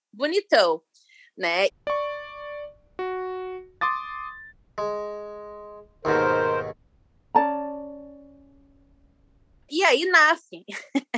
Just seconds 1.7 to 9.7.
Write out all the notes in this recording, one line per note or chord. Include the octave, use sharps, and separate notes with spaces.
D5 C#6
F#4
C6 D6 D#6 A6
G#3
D#2 G#2 B2 A#4 C5
C#4 D5 A5 A#5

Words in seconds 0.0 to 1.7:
bonitão, né?